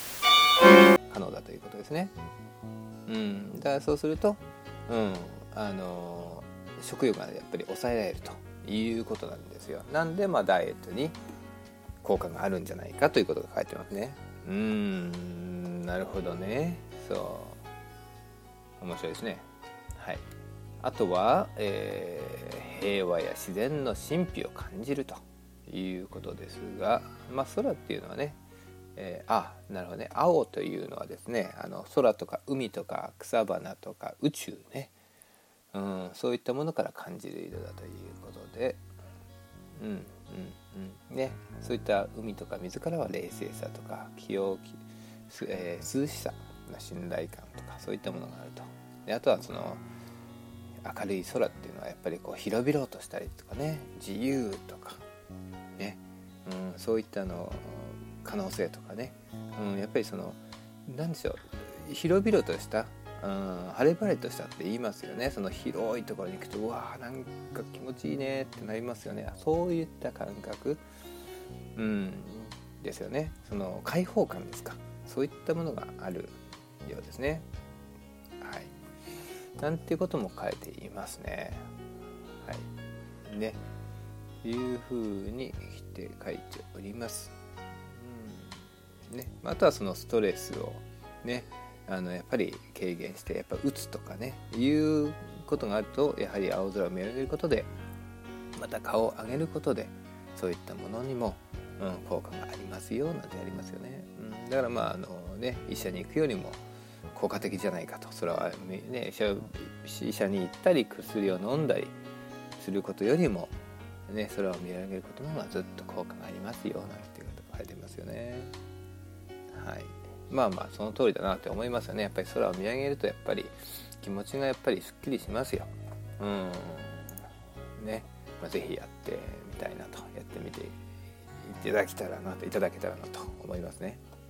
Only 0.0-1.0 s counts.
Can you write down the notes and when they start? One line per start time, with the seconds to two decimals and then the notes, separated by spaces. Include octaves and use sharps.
0.22 F#5 D6
0.58 G3 G#3 C#4 F4 F#4 C5